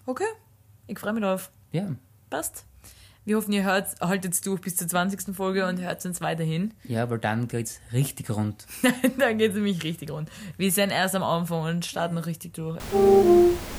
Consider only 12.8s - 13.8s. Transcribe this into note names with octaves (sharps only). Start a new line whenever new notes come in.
A#2 G#3 G4
F4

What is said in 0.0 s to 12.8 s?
Okay, ich freue mich drauf. Ja. Passt. Wir hoffen, ihr hört, haltet durch bis zur 20. Folge und hört uns weiterhin. Ja, weil dann geht's richtig rund. Dann geht es nämlich richtig rund. Wir sind erst am Anfang und starten noch richtig durch.